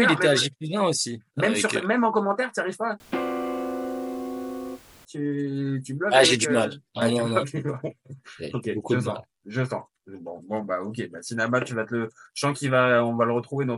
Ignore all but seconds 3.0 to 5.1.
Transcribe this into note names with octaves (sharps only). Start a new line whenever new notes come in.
C4 F4 F#4 B4 C5 D5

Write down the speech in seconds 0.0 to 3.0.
Même il était à même, J1 aussi. même, sur, euh, même en commentaire, tu arrives pas.